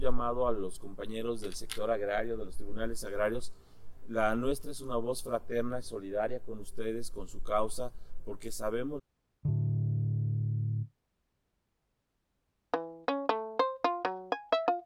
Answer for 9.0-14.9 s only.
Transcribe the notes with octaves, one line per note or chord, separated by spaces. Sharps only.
A2 D3
E3
C#4
A3
C5
F4
F#3
G#5
E5
F4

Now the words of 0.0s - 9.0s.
llamado a los compañeros del sector agrario, de los tribunales agrarios. La nuestra es una voz fraterna y solidaria con ustedes, con su causa, porque sabemos